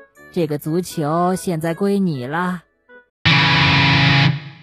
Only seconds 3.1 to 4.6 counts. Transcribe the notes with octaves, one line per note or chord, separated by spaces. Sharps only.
C#3 E3